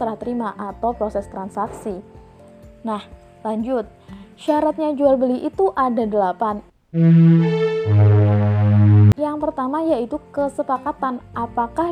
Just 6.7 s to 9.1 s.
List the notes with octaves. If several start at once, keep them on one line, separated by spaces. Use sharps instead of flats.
E3
A4
G#2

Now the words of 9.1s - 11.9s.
Yang pertama yaitu kesepakatan. Apakah